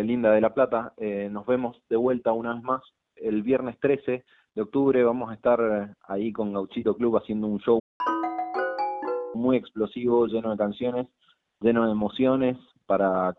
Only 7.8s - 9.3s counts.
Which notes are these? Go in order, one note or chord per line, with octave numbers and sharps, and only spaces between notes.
B5
E4 A4 C#5 C6
F#5
F#5
F#4 A4 C5 G5
G#5
D#4 F#4 B4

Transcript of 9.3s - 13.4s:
muy explosivo, lleno de canciones, lleno de emociones, para